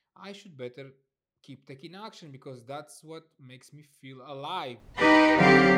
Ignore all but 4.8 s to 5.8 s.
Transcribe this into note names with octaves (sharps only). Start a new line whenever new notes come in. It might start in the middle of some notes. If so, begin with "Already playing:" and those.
D#4 G4 B4
D3 F#3 C4 G4 F5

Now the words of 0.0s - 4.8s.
I should better keep taking action because that's what makes me feel alive.